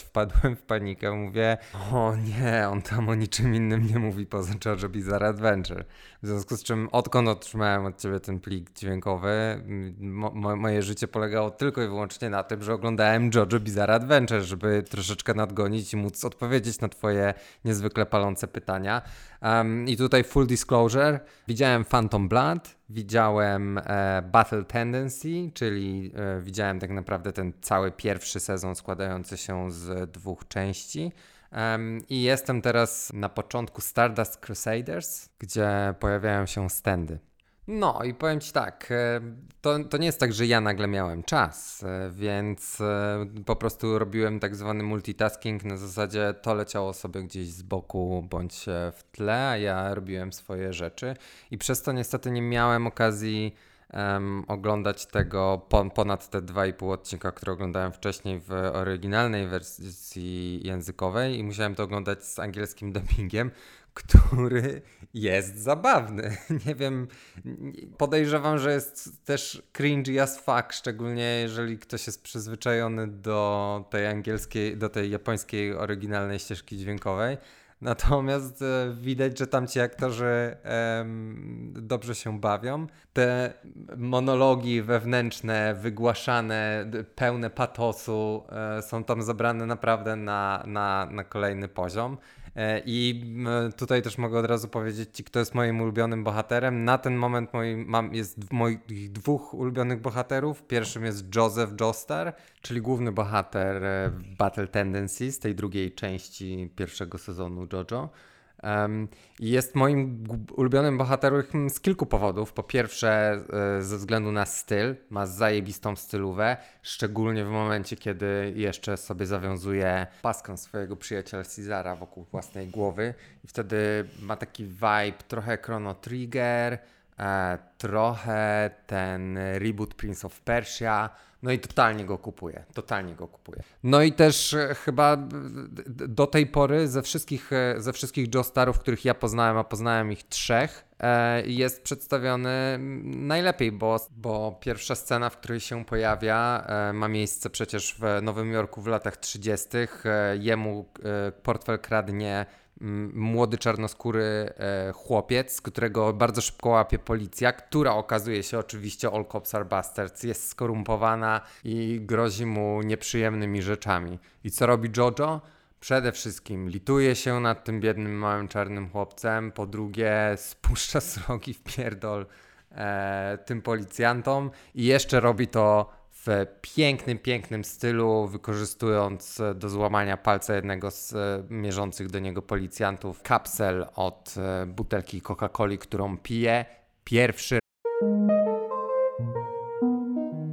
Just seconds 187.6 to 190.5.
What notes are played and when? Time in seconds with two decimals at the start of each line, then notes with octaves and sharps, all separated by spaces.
187.85 A#4
188.01 G#3
188.29 D#5
188.46 A4
188.71 C5
188.89 C5
189.19 A#2
189.35 A#4
189.82 B3
190.16 D#4
190.32 D#3